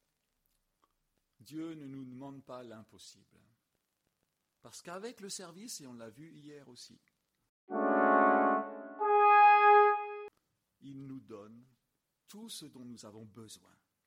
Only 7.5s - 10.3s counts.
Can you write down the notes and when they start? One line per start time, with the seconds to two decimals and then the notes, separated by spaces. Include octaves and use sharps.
7.71 G#3 A3 C#4 D4 F#4
9.01 G#4 G#5